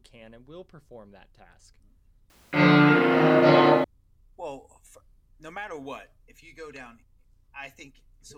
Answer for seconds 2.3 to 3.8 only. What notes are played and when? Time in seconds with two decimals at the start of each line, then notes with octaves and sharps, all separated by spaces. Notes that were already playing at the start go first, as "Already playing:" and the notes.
2.54 D3 F3 A3 B3
2.89 C4 F4 A#4
3.10 B2 D#3
3.42 B2 D3 C#4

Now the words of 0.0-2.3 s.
can and will perform that task.